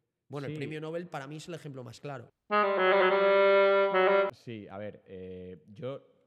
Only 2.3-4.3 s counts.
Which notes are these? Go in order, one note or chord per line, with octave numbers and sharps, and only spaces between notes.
G#3
G3
F#3
G3
F#3
G3
F#3
G3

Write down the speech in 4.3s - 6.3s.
Sí, a ver, eh, yo